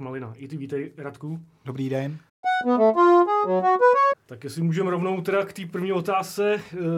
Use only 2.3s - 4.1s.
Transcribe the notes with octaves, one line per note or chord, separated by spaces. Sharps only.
F#5
B3
A3
F4
G#4
F#3
F#4
B4
C#5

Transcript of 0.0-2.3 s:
Malina. I ty vítej, Radku. Dobrý den.